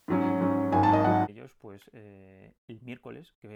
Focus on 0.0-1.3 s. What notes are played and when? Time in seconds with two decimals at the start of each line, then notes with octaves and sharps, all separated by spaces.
0.08 G#2 F#3 C#4
0.40 G#2 F#3 C#4
0.72 G#1 G#2 D#3 F#3 G#5
0.83 A5
0.93 D#5
1.04 D#3 F#3 F#5